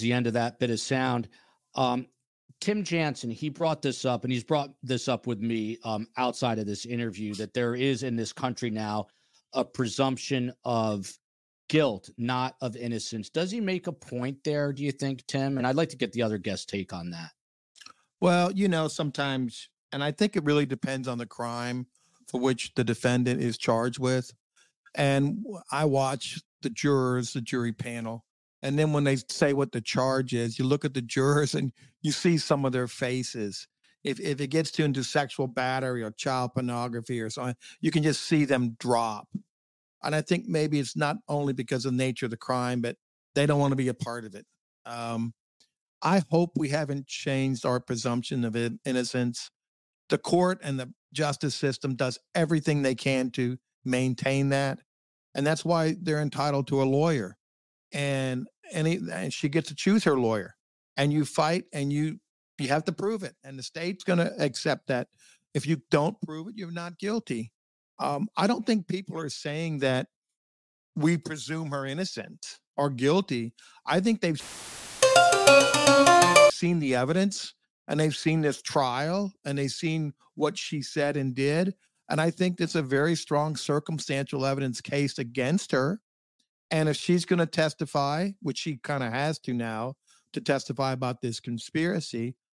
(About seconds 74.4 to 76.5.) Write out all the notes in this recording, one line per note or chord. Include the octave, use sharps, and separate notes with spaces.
C5
F5
G4
C#4
B4
D4
C#4
F4
F3
D5